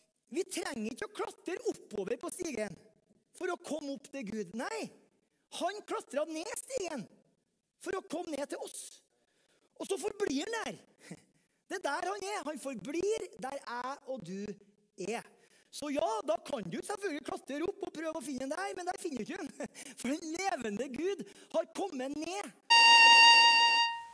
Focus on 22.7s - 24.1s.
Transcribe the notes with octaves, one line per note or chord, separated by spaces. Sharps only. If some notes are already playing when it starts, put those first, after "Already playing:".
Already playing: A#5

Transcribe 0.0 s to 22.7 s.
vi trenger ikke å klatre oppover på stigen for å komme opp til Gud. Nei, han klatra ned stigen for å komme ned til oss. Og så forblir han der. Det er der han er. Han forblir der jeg og du er. Så ja, da kan du selvfølgelig klatre opp og prøve å finne den der, men der finner du ikke den. For den levende Gud har kommet ned